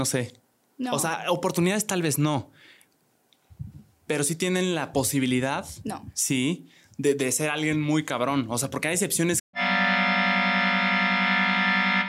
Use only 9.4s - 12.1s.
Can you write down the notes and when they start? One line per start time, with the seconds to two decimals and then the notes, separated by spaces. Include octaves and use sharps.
9.56 F#3 G3 B3 F5 A6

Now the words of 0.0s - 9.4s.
sé. No. O sea, oportunidades tal vez no. Pero sí tienen la posibilidad. No. Sí. De, de ser alguien muy cabrón. O sea, porque hay excepciones